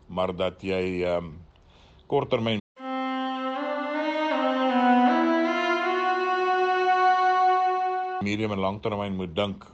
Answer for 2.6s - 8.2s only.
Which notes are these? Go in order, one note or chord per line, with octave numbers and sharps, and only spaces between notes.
C4
D4
D#4
C4
B3
E4
F4
F#4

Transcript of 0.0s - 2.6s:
maar dat jy ehm um, korttermyn,